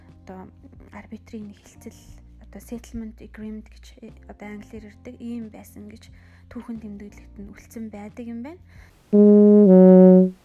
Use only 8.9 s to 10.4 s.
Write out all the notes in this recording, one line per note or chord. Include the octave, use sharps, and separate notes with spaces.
G#3
F#3